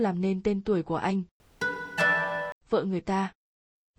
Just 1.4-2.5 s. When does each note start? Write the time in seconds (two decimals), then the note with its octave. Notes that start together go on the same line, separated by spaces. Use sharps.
1.61 B4
1.97 B4 D5 E5 G5 A5 B5